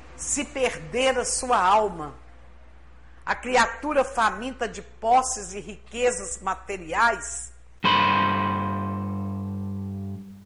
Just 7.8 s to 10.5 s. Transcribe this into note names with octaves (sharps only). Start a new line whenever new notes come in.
G2 A4 C5 B5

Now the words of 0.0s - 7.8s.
se perder a sua alma. a criatura faminta de posses e riquezas materiais,